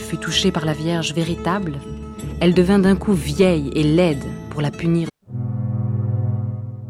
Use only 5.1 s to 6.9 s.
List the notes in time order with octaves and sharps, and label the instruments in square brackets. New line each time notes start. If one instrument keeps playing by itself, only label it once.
[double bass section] G#2 B2